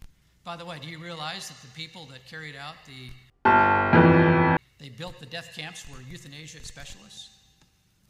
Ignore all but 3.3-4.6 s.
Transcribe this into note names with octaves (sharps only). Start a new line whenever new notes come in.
G1 A5
F2 E3